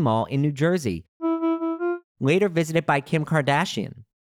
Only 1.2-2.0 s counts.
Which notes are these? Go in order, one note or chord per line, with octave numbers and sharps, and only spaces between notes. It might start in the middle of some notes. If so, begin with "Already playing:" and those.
E4
E4
E4
F4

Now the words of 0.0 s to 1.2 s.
Mall in New Jersey,